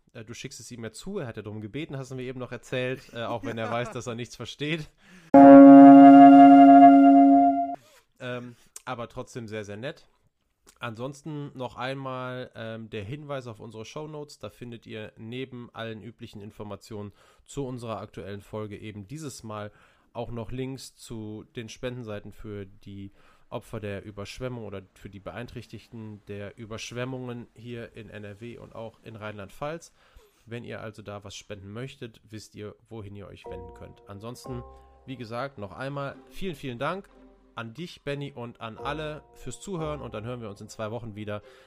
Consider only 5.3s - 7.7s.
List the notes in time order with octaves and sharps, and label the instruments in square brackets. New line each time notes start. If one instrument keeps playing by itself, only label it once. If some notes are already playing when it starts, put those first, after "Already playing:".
[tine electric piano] C#4 [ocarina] F5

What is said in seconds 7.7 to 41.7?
Ähm, aber trotzdem sehr, sehr nett. Ansonsten noch einmal ähm, der Hinweis auf unsere Show Notes. Da findet ihr neben allen üblichen Informationen zu unserer aktuellen Folge eben dieses Mal auch noch Links zu den Spendenseiten für die Opfer der Überschwemmung oder für die Beeinträchtigten der Überschwemmungen hier in NRW und auch in Rheinland-Pfalz. Wenn ihr also da was spenden möchtet, wisst ihr, wohin ihr euch wenden könnt. Ansonsten, wie gesagt, noch einmal vielen, vielen Dank an dich, Benny, und an alle fürs Zuhören. Und dann hören wir uns in zwei Wochen wieder